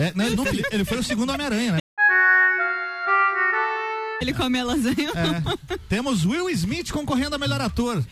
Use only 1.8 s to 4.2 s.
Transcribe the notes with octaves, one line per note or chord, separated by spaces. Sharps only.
G#5
F#4
F5
G4
F#4
A4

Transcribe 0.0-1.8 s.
É, não, ele, ele- ele foi o segundo Homem-Aranha, né?